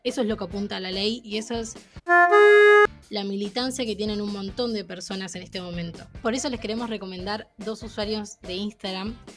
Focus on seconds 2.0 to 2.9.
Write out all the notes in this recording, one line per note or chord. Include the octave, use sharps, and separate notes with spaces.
F4
G#4